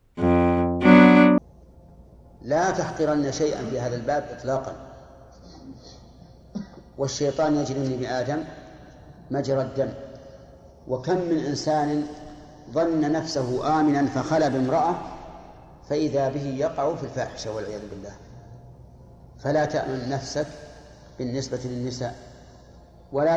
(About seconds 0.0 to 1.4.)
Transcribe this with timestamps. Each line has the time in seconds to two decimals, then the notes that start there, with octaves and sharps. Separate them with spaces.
0.20 F2
0.83 F#3 B3 D4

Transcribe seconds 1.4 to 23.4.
لا تحقرن شيئا في هذا الباب إطلاقا. والشيطان يجري من ابن آدم مجرى الدم. وكم من إنسان ظن نفسه آمنا فخلى بامرأة فإذا به يقع في الفاحشة والعياذ بالله. فلا تأمن نفسك بالنسبة للنساء ولا